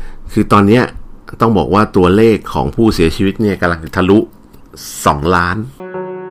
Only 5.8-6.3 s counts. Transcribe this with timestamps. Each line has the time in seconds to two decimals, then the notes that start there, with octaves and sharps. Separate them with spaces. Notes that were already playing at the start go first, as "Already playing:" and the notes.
Already playing: F#3
5.94 F#3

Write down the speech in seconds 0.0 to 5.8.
คือตอนเนี้ยต้องบอกว่าตัวเลขของผู้เสียชีวิตเนี่ยกำลังทะลุสองล้าน